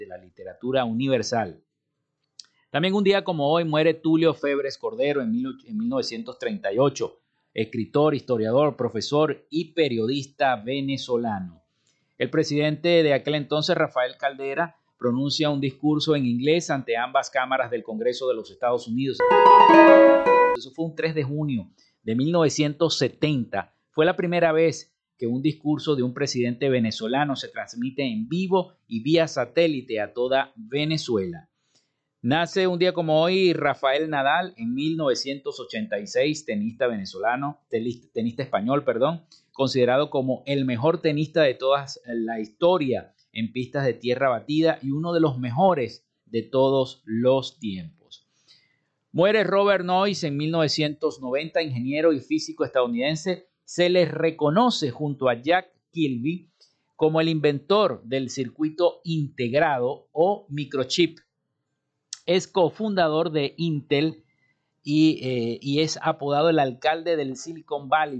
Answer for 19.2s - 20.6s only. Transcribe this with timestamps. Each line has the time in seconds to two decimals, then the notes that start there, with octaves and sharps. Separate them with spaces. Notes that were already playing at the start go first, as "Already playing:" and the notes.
Already playing: B4
19.31 G#4 A#5
19.46 G#4 B5
19.60 A#5
19.69 E4 C#5
19.73 D#5
19.87 C#4 C#5
20.07 C#4
20.26 B4